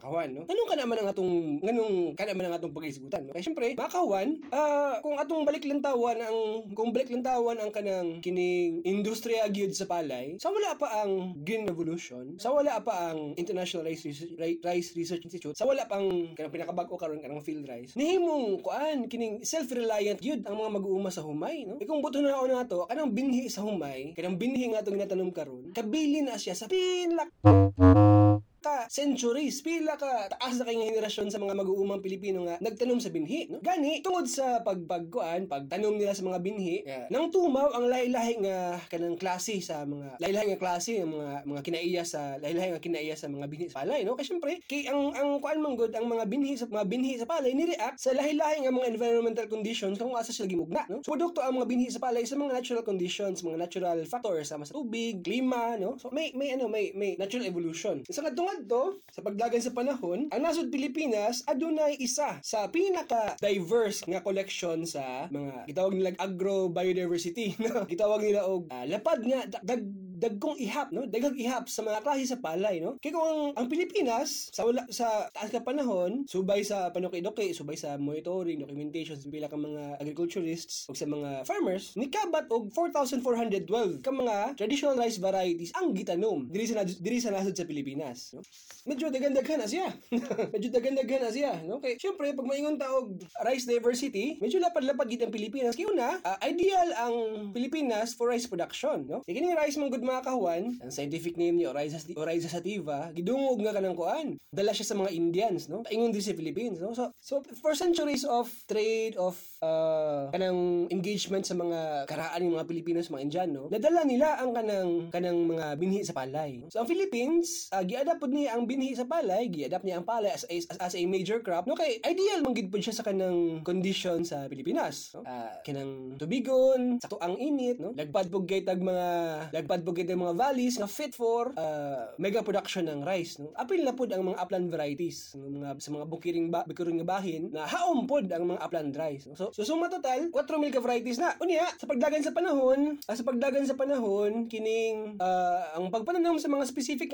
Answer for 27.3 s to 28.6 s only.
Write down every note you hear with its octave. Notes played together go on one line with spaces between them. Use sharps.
G#2
G2
F#2
G#2